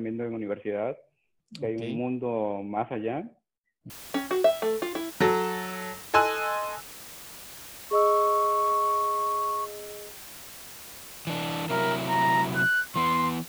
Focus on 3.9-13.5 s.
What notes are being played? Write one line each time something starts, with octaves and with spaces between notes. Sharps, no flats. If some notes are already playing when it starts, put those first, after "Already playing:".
C#4
F#4
E5
A3
F4
E4
F#3 A4 A#6
A4 D#5 G#5 C6 E6 F#6
G#4 D#5 C#6 E6
E3 D4
C3 F#3 E4 A#4
A#5
F#6
E3 B3 C6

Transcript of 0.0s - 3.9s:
viendo en la universidad, que hay un mundo más allá.